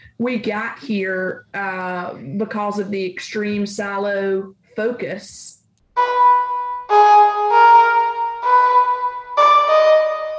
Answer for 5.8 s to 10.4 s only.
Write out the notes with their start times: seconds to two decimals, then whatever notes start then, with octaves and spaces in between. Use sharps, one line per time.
5.97 B4
6.90 G#4
7.51 A#4
8.44 B4
9.37 D5
9.68 D#5